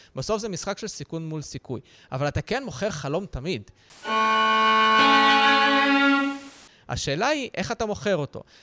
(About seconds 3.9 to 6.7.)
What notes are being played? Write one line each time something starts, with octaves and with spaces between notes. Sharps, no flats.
A3 F#6
C#4